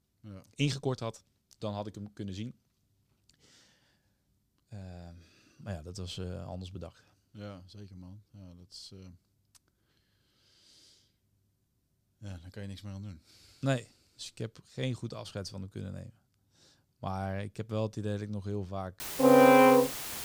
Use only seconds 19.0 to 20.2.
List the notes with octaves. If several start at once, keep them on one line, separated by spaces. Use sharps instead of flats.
C#3 C4 B4